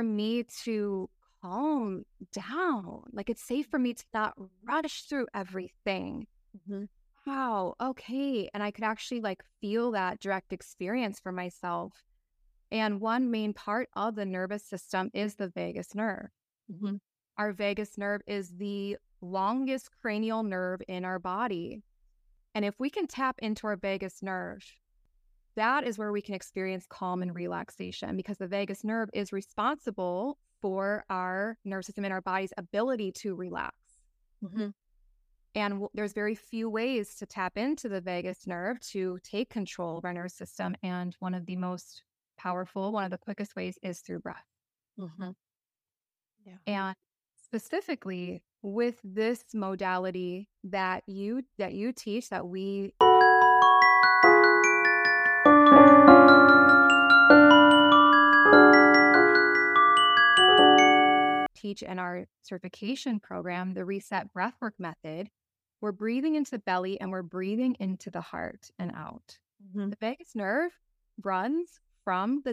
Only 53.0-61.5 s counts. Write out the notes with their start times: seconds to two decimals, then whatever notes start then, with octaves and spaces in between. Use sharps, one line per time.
53.01 F#4 A4 B5
53.21 G#6
53.42 B5
53.62 C#6
53.82 B6
54.03 F#6
54.23 F4 G#4 B6
54.44 F#6
54.64 D7
54.85 A6
55.05 A6
55.26 A6
55.45 D4 D6
55.66 D6
55.72 C#4
55.76 D4
55.88 D6
56.08 C#4 F4 F6
56.28 F6
56.49 F6
56.69 F6
56.90 F7
57.10 F6
57.30 D4 F#6
57.51 B5
57.71 F#7
57.92 D6
58.13 G#6
58.33 G#6
58.45 G#4
58.53 D4 F#4 F6
58.73 B6
58.94 B6
59.14 F4 G#4 F#6
59.35 F#6
59.55 B6
59.76 D6
59.97 F#7
60.17 G#6
60.37 F#4 F#7
60.48 G#4
60.58 D4 F#4 F#7
60.78 C#7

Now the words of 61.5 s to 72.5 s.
teach in our certification program the reset breathwork method we're breathing into the belly and we're breathing into the heart and out mm-hmm. the vagus nerve runs from the